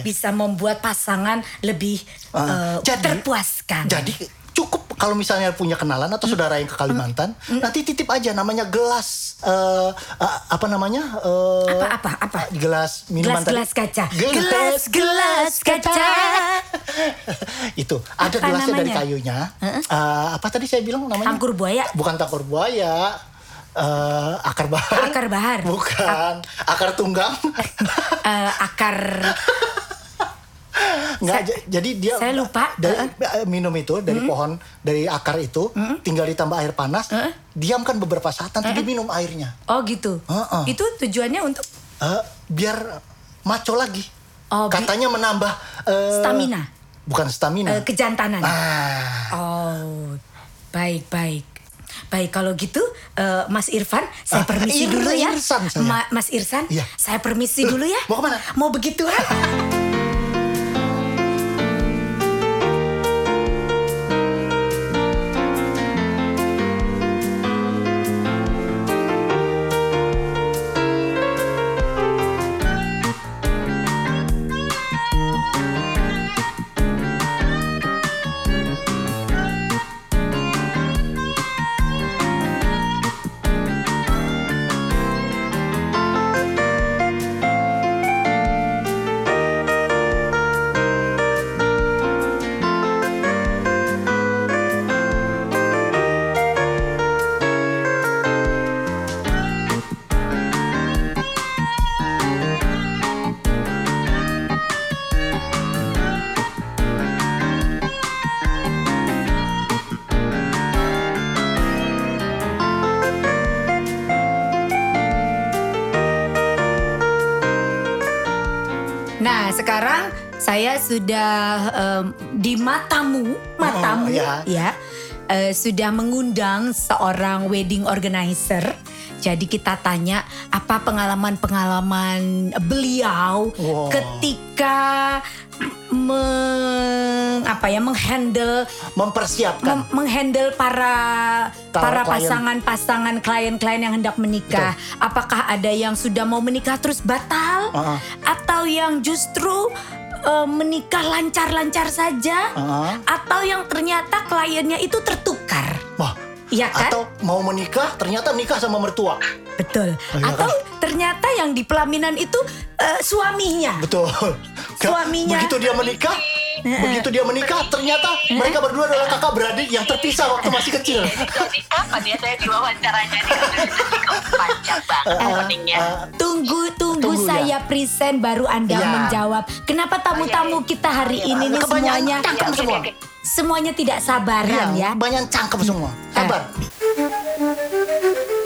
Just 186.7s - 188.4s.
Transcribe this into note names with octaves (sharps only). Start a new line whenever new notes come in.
A4
D4
G#5
D#5
D4
D5
G4
D#5
F#4
C5
A4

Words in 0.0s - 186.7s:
iya. bisa membuat pasangan lebih Ah, eh, terpuaskan. Jadi cukup kalau misalnya punya kenalan atau saudara yang ke Kalimantan, Hmm. nanti titip aja namanya gelas eh, eh, apa namanya? eh, Apa, apa, apa? Gelas minuman tadi. Gelas-gelas kaca. Gelas Gelas-gelas kaca. Itu ada Apa gelasnya dari namanya? kayunya. Eh, apa tadi saya bilang namanya? Tangkur buaya. Bukan tangkur buaya. eh, akar bahar. Akar bahar. Bukan. Akar tunggang. Eh, akar Nggak, jadi dia saya lupa. dari eh, minum itu dari pohon dari akar itu tinggal ditambah air panas, diamkan beberapa saat nanti diminum airnya. Oh gitu. Heeh. Itu tujuannya untuk Eh, biar maco lagi. Oh, Katanya menambah eh, Stamina, Bukan stamina. Eh, kejantanan. ah, Oh, baik baik. Baik kalau gitu eh, Mas Irfan saya Ah, permisi Ir- dulu ya. Irsan saya. Ma- Mas Irsan, Iya. saya permisi dulu ya. mau ke mana? Mau begituan? Saya sudah em, di matamu, matamu Oh, ya. ya, eh, sudah mengundang seorang wedding organizer. Jadi kita tanya apa pengalaman-pengalaman beliau Wow. ketika meng, apa ya menghandle mempersiapkan. mem- menghandle para Para para pasangan-pasangan klien-klien yang hendak menikah. Apakah ada yang sudah mau menikah terus batal Uh-uh. atau yang justru eh, menikah lancar-lancar saja Uh-uh. atau yang ternyata kliennya itu tertukar. Wah, Iya kan? atau mau menikah ternyata nikah sama mertua. Betul. iya atau kan? ternyata yang di pelaminan itu eh, suaminya. Betul. Suaminya. Begitu dia menikah, begitu dia menikah ternyata mereka berdua adalah kakak beradik yang terpisah waktu masih kecil. Jadi kapan ya saya diwawancaranya nih? Panjang banget Eh, openingnya. eh, Tunggu, tunggu, Tunggu, saya present baru Anda Iya. menjawab. Kenapa tamu-tamu kita hari ini nih Kebanyakan semuanya cangkem semua. semuanya tidak sabaran Iya, ya? banyak cangkem semua. Sabar.